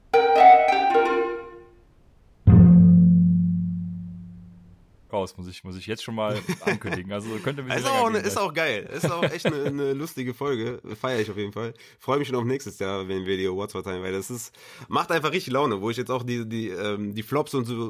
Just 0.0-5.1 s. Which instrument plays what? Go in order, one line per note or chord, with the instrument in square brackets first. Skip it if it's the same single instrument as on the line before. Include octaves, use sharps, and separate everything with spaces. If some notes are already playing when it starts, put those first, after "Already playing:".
[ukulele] A#4 G5
D#5 E5 F#5
G4 G5
F4 A#4
F4
[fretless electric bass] G2 F3 A3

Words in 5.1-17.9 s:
raus, muss ich, muss ich jetzt schon mal ankündigen. Also könnte bisschen Ist auch, eine, ist auch geil. Ist auch echt eine, eine lustige Folge. Feiere ich auf jeden Fall. Freue mich schon auf nächstes Jahr, wenn wir die Awards verteilen, weil das ist, macht einfach richtig Laune, wo ich jetzt auch die, die, ähm, die Flops und so